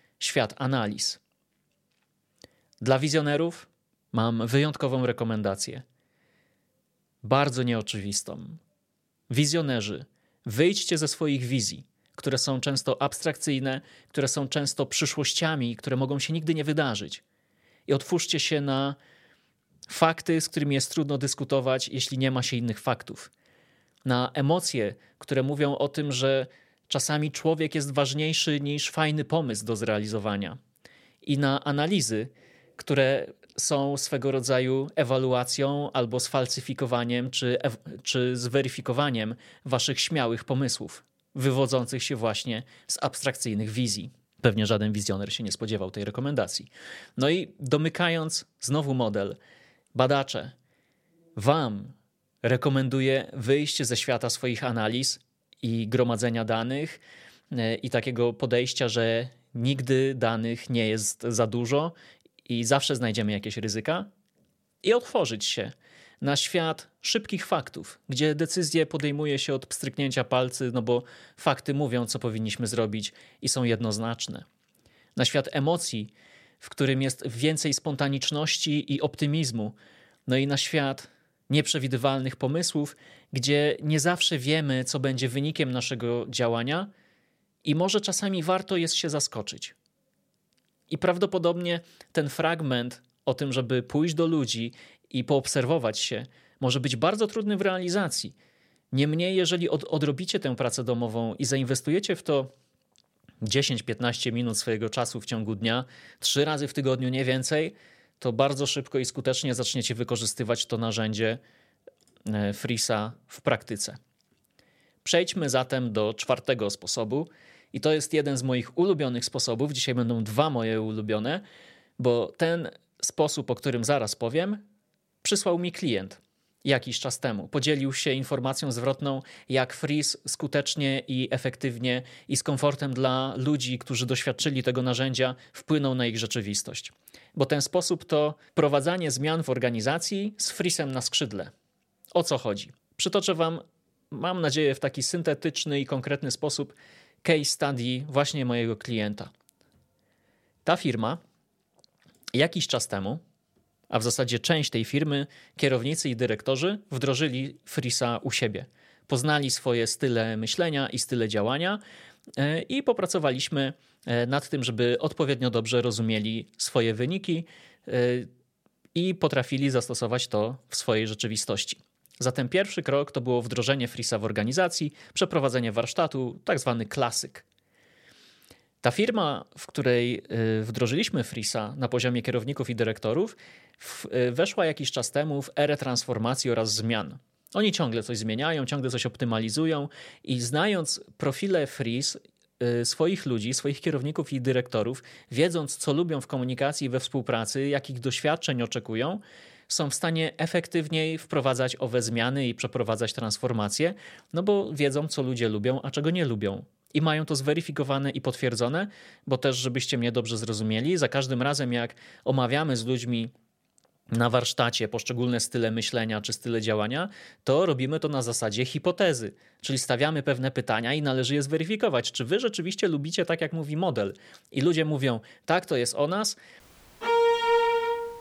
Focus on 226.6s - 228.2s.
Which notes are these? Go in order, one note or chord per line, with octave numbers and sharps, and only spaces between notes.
A#4